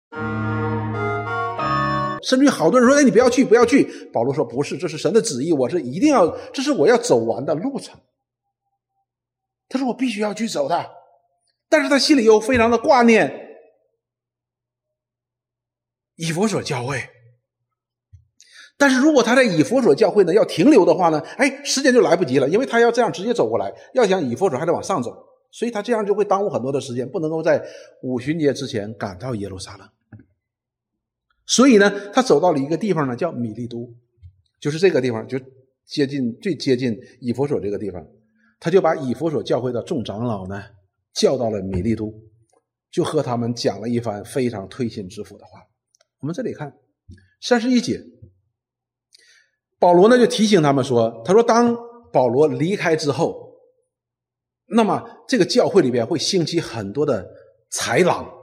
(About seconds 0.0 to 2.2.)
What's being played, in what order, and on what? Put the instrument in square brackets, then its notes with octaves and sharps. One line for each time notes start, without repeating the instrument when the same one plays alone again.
[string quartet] D2 A2 D#3 [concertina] A#4
[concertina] G#4 F5
[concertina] F#4 A#4 F5 [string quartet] F#5
[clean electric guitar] C#2 D#4 D#5 [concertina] F#4 D5 [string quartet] A6